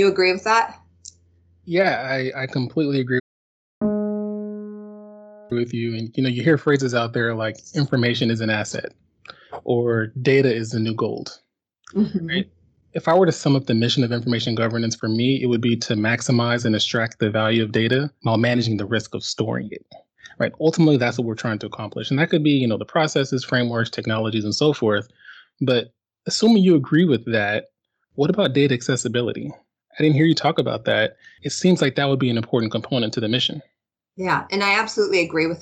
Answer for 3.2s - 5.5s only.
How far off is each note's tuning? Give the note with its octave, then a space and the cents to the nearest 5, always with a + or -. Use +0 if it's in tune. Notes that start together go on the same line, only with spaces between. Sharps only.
G#3 +10